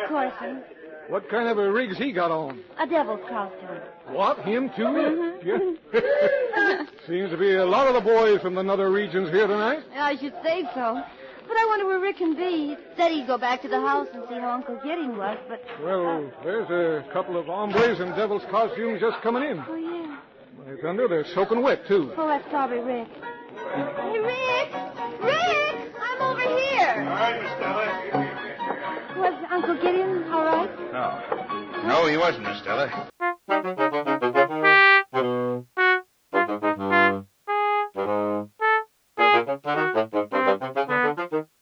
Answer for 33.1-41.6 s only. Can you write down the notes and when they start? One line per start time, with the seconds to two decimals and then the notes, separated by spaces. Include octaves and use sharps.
33.21 F4
33.50 G3 D#4
33.64 F#3
33.78 C#3 D#4
33.92 D3
34.06 C#3 D#4
34.21 B2
34.35 C#3 F4
34.49 D#3
34.64 G4
35.14 C3
35.21 B2
35.77 F#4
36.34 G2 F4
36.48 G#2
36.63 G#2 D#4
36.77 G2
36.91 F4
37.49 G#4
37.96 G2
38.05 G#2
38.61 A4
39.18 A#2 G#4
39.33 A#2
39.47 C#3
39.66 D3
39.75 D#3 F#4
39.95 A2
40.13 G#2
40.32 G2 C4
40.46 G2
40.62 C3
40.75 C#3
40.89 D3 B3
41.04 D3
41.18 F3
41.32 D#3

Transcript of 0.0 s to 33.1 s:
Corson, What kind of a rig's he got on? a devil's costume. What, him too? Mhm. Yeah. Seems to be a lot of the boys from the nether regions here tonight. I should say so. But I wonder where Rick can be. He said he'd go back to the house and see how Uncle Gideon was, but... Well, there's a couple of hombres in devil's costumes just coming in. Oh, yeah. It's under, they're soaking wet, too. Oh, that's probably Rick. Hey, Rick! Rick! I'm over here! All right, Miss Stella. Was Uncle Gideon all right? No. No, he wasn't, Miss Stella.